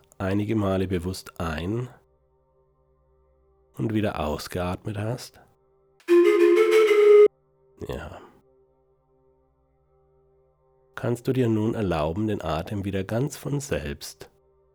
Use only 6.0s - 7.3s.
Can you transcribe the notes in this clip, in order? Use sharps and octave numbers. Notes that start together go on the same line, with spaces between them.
F4
G#4
F4
A4
A4
G#4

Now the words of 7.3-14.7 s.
ja, kannst du dir nun erlauben, den Atem wieder ganz von selbst